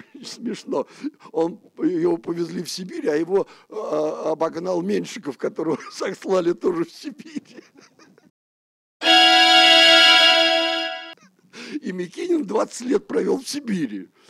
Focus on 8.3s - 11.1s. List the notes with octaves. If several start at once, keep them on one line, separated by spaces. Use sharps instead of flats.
E4 F#5 F6 G#6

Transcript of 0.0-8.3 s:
смешно, он, его повезли в Сибирь, а его обогнал Меньшиков, которого сослали тоже в Сибирь.